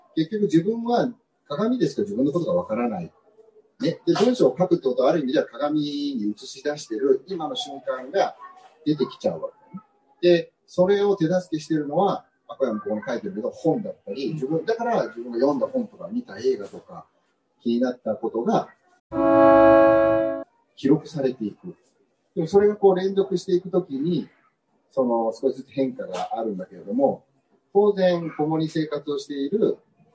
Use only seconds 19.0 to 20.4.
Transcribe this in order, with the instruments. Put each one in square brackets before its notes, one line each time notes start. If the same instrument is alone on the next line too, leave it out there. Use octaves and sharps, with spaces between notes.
[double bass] C#4 E4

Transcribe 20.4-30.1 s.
記録されていく。でもそれがこう連続していくときに、その少しずつ変化があるんだけれども、当然共に生活をしている